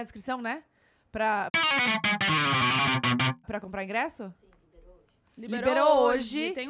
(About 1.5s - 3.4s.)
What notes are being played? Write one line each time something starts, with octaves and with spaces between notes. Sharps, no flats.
E4
D#4
C#4
B3
A3
G#3
G3
D#3
D3
C#3
C3
B2
C3
C#3
C3
B2
C3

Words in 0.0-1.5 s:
descrição, né? Pra,